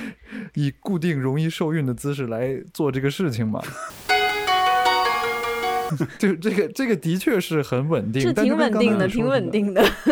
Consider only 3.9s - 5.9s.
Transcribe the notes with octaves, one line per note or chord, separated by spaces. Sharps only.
G#4 F#5
G#4
F#4
B3
F#4 A#5
A#3 G#5
A#3
A#3
F#4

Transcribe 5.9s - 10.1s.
就这个这个的确是很稳定，是挺稳定的，挺稳定的。